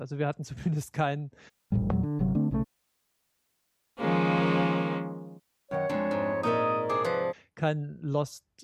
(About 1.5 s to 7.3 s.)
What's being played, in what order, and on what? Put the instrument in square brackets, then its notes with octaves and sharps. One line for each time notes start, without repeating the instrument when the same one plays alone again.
[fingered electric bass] E1 A#1 A2 G3
E2 A#2 F#3 G#3
D3
G1 C3 F#3
D3 A3 C4 D4
B1 C#3 E3 A3
[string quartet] D#3 F3 G#3 A#3 C#4
[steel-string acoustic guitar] F#2 D#3 F#5 [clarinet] C#5
[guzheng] F2 [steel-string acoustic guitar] G#3 D4
[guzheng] G#2
[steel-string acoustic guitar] A#2 A#4 D5 [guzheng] D#4 C#5 E5 [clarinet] D#6
[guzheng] C3 D4 G#4 [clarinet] D6
[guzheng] F3 [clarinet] B4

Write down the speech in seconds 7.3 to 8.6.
kein Lost